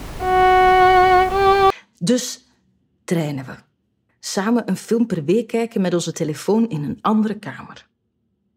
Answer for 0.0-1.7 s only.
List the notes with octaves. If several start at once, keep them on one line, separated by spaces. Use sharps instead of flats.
F#4
G4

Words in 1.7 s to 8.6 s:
Dus trainen we. Samen een film per week kijken met onze telefoon in een andere kamer.